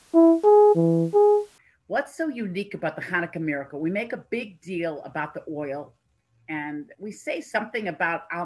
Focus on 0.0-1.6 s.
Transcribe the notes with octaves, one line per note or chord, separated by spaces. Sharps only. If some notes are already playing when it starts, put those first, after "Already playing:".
E4
G#4
E3
G#4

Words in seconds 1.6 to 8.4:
what's so unique about the Hanukkah miracle? We make a big deal about the oil, and we say something about.